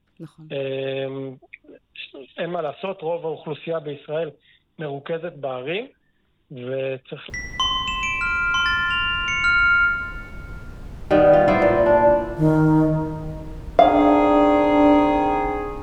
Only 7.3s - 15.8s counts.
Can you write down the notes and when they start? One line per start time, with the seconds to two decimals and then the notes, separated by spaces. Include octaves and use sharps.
7.34 B6
7.60 C6
7.88 E7
8.03 D7
8.21 F6
8.54 C6
8.66 A6
8.91 F7
9.28 C#7
9.44 F6
11.11 D#3 G3 B3
11.33 F4
11.48 B3 E4 C5 D5
11.62 A#2
11.86 D4
12.38 D#3
13.79 D#3 C4 D4 G#4 F5